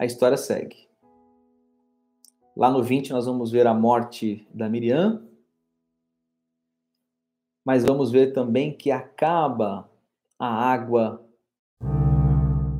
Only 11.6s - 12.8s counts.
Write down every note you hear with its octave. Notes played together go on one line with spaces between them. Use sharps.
C2 D3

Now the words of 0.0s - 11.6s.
história segue. Lá no 20 nós vamos ver a morte da Miriam, mas vamos ver também que acaba a água